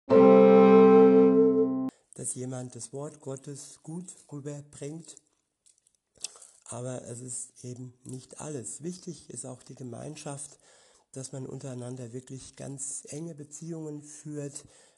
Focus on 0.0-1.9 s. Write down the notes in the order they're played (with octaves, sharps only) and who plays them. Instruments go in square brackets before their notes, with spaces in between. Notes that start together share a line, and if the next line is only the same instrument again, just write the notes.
[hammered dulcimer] C3 [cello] G3 [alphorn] C4 [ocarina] A4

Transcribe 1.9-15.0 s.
dass jemand das Wort Gottes gut rüberbringt. Aber es ist eben nicht alles. Wichtig ist auch die Gemeinschaft, dass man untereinander wirklich ganz enge Beziehungen führt,